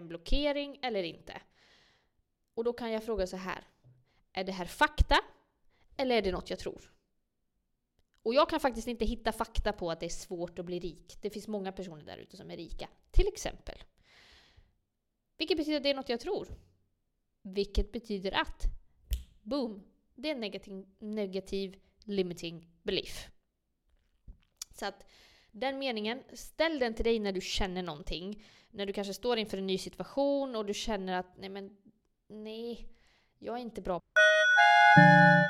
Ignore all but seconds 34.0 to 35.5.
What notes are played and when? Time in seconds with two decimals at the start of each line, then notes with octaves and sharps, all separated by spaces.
34.16 D#5 F#6
34.58 F5 G#5
34.96 D3 F3 D4 D5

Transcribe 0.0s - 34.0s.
en blockering eller inte. Och då kan jag fråga så här. Är det här fakta? Eller är det något jag tror? Och jag kan faktiskt inte hitta fakta på att det är svårt att bli rik. Det finns många personer där ute som är rika. Till exempel. Vilket betyder att det är något jag tror. Vilket betyder att, boom, det är en negativ, negativ limiting belief. Så att den meningen, ställ den till dig när du känner någonting. När du kanske står inför en ny situation och du känner att nej men nej, jag är inte bra